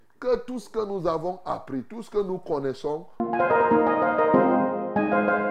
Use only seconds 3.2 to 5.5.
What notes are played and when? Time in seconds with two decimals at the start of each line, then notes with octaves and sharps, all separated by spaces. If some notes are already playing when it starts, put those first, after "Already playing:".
Already playing: A#3 F4
3.33 G#5
3.39 C5 F5
3.50 A#4 D#5
3.60 A#4
3.71 A#3 D#4 A#4
3.87 D#5 G#5
4.02 C5 F5
4.18 A#4 D#5
4.34 G#3 C4 F4 G#4 C5
4.96 G#3 D#4 D#5 G#5
5.12 C5 F5
5.28 C5 F5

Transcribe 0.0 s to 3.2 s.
que tout ce que nous avons appris, tout ce que nous connaissons,